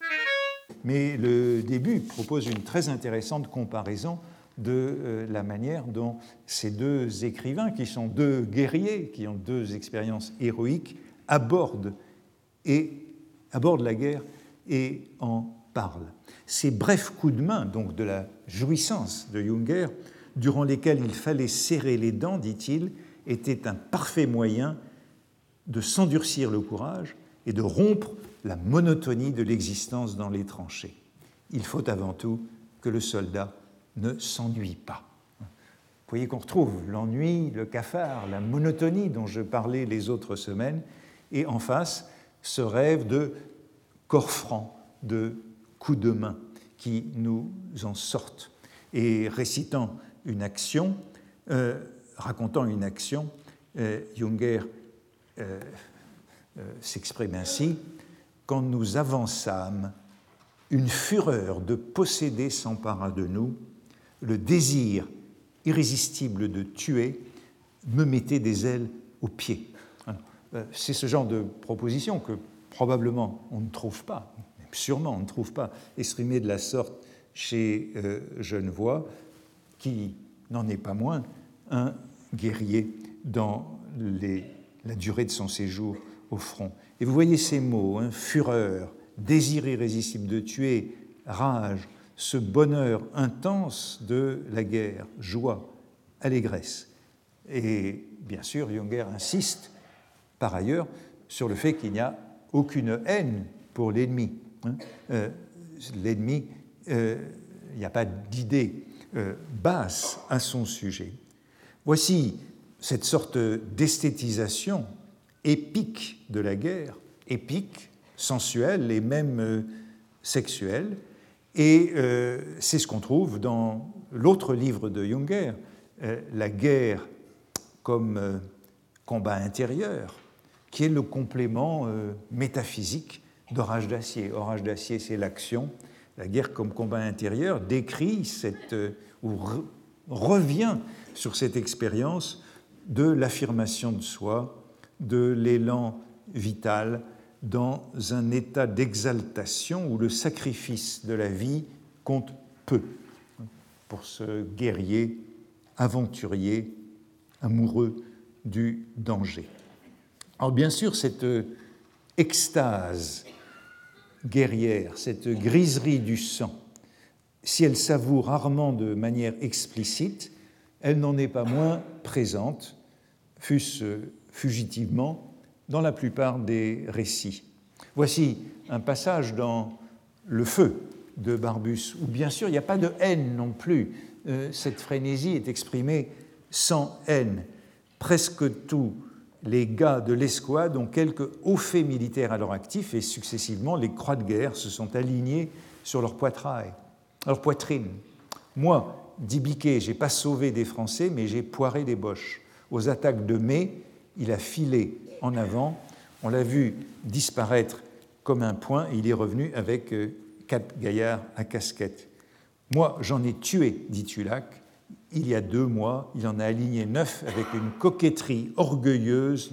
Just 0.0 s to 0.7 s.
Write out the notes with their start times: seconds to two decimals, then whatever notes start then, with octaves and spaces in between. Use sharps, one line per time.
0.02 E4
0.10 D#4
0.18 A#4
0.25 C#5